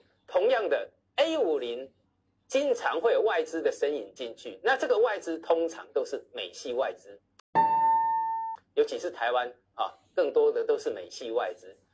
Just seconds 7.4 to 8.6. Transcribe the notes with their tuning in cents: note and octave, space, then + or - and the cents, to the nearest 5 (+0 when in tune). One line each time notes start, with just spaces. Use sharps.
A5 +40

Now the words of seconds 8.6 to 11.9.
尤其是台湾啊，更多的都是美系外资。